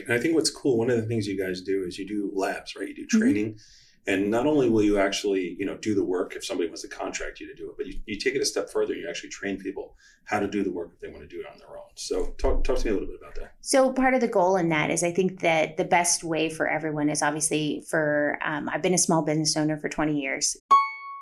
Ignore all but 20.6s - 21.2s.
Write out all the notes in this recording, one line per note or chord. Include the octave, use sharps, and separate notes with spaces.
C#6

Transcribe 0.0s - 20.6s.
And I think what's cool, one of the things you guys do is you do labs, right? You do Mm-hmm. And not only will you actually, you know, do the work if somebody wants to contract you to do it, but you, you take it a step further. And you actually train people how to do the work if they want to do it on their own. So talk, talk to me a little bit about that. So part of the goal in that is I think that the best way for everyone is obviously for um, I've been a small business owner for 20 years.